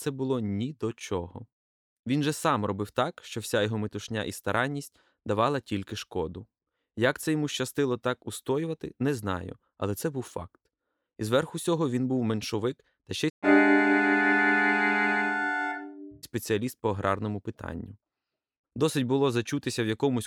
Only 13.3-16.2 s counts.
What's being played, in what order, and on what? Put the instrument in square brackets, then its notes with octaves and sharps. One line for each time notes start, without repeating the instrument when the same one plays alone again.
[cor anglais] G#3 [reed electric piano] D4 G4 D#5 [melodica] F5 F#5 A5